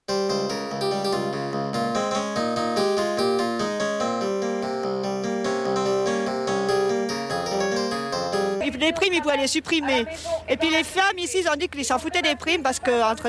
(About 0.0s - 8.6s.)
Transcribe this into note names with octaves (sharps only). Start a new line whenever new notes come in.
G3 C5
C#2 C5
C#3 A#4
C#2
G4
G3
G4
C#2 F4
C#3
C#2
A#2 F4
G#3 C4
C4
G#3 C#4
A#2 D#4
A#2 D#4
G#3 G4
G#3 F4
A#2 G4
A#2 F4
G#3 D#4
G#3 C#4
A#2 C4
G3
A#3
C3
C2
G3
A#3
C3 C#4
C2
C4
G3
A#3 C#4
C3
C2 C#4
G3 G#4
A#3
C#3 A#4
F2 G#4
A#4
G3
C#5
A#3 C5
C#3 G#4
F2 C5
G3 G#4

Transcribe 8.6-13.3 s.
les primes, il pouvait les supprimer. Et puis les femmes ici, ils ont dit qu'ils s'en foutaient des primes parce qu'entre